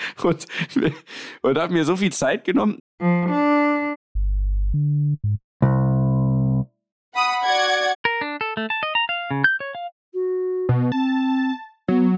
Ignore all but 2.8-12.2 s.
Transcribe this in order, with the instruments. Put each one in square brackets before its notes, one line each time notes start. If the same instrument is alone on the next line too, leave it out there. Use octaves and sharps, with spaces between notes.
[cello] F3
D4
[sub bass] G1
D3
G#2
[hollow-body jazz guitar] C2
[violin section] F#5 B5 D#6
F#4 D5 F#5 G#6
[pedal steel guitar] A#4
D4
A4
A3
A5
D#5
A#5
F5
C#3
G6
C#5
F5
[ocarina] F#4
[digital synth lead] B2
[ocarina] C4 [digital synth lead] A5
[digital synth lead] F#3 [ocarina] B3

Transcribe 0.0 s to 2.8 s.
und, und habe mir so viel Zeit genommen.